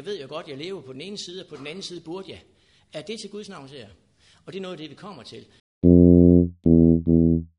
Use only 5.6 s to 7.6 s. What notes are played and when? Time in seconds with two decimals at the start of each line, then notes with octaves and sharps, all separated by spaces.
5.84 F2
6.65 E2
7.07 E2